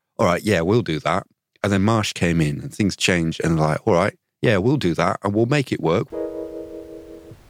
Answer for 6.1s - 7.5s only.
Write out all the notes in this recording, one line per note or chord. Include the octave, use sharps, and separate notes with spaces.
E4 G#4 A#4 B4 C#5 D#5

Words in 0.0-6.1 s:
all right, yeah, we'll do that. And then Marsch came in and things changed and like, all right, yeah, we'll do that and we'll make it work.